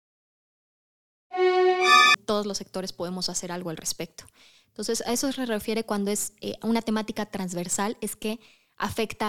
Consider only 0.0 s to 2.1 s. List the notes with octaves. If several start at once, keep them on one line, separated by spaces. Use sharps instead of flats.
F#4
D6 D#6 A6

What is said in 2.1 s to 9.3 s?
todos los sectores podemos hacer algo al respecto. Entonces, a eso se refiere cuando es eh, una temática transversal, es que afecta